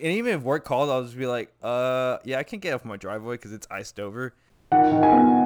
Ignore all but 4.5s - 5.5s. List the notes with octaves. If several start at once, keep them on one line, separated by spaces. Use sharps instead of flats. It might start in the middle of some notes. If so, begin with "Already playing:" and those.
D#3 F#5
D#3
G#5
B3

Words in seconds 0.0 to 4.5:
And even if work called, I'll just be like, uh, yeah, I can't get off my driveway because it's iced over.